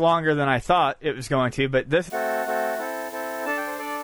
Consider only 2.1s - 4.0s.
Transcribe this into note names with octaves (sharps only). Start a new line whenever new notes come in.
A3 C4 F#4 A4 F#5
A3 C4 F#4 A4
C4 E4 A4
C4 E4 A4
D4 A4 A5
G5
C5
D4 A4 D5